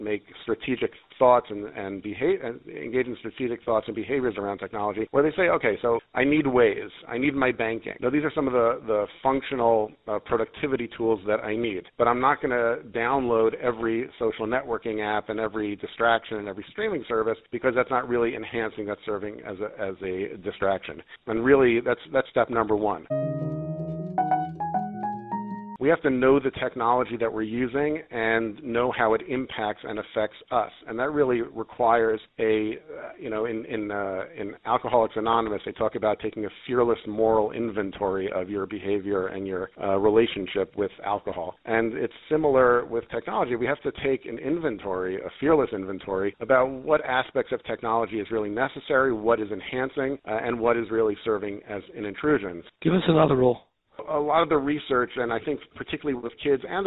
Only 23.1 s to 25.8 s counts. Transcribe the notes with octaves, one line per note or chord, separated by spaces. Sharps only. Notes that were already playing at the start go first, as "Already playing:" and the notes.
Already playing: C#3 D#5
D#2
D#2
E2
E2
F#3
D#3 F#5
F#5
E2
E2 G#5
G#3 F#5
A#2
G#5
A#2
G#3 A#5
G#3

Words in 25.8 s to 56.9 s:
We have to know the technology that we're using know how it impacts and affects us. And that really requires a, uh, you know, in, in, uh, in Alcoholics Anonymous, they talk about taking a fearless moral inventory of your behavior and your uh, relationship with alcohol. And it's similar with technology. We have to take an inventory, a fearless inventory, about what aspects of technology is really necessary, what is enhancing, uh, and what is really serving as an intrusion. Give us another rule a lot of the research, and I think particularly with kids and